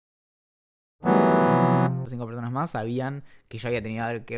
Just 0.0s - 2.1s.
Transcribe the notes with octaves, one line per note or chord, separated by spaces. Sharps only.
D#3 E3 F#3 G3 A3 B3
C3 F3